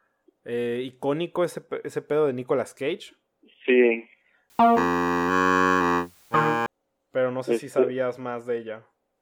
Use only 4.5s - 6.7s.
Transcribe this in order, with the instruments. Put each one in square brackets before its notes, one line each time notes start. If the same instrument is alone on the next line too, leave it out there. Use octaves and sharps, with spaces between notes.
[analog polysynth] A#3
[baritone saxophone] F2
F#2
F2
[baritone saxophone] A#2 [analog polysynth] D#3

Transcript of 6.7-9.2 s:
Pero no sé si este sabías más de ella.